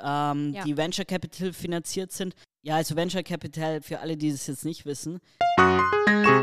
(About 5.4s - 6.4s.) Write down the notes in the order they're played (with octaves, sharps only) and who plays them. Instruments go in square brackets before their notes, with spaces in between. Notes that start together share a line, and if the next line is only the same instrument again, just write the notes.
[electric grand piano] F5
F#2 F#4 C#6 D#6 F#6
C6
G#4
G#3 G#6 A#6
C3 G#4 C#6 E7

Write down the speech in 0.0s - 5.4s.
ähm, ja. die Venture Capital finanziert sind. Ja, also Venture Capital, für alle, die das jetzt nicht wissen,